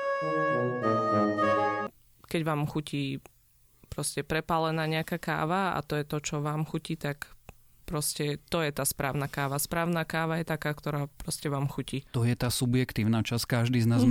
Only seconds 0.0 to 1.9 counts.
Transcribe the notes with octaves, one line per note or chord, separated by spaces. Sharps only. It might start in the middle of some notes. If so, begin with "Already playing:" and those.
Already playing: C#5
D#3
B2
A2 D#5
G#2
D#5
G#2 C#5
G#4